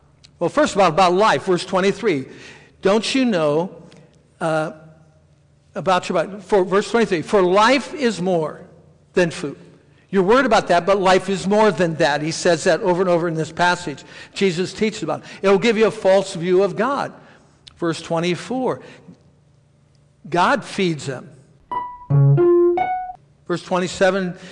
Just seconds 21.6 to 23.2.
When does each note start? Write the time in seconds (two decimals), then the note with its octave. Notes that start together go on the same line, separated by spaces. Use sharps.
21.72 B5
22.10 C#3
22.37 F4
22.77 F#5